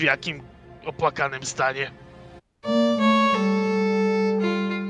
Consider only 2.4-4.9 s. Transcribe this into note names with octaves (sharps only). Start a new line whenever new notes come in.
A#3 D5
A3 C#5
G3 A4
G3
F4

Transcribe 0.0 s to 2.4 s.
w jakim opłakanym stanie.